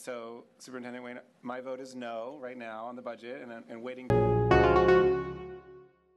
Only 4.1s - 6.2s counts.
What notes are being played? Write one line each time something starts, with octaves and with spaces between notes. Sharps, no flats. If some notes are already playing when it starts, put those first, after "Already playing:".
Already playing: A#1 A#2 F#3 G#4
C#2 C#3 F3 G#3 F#4
F4
F#4
F#4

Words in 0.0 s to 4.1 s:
So Superintendent Wayne, my vote is no right now on the budget, and, and waiting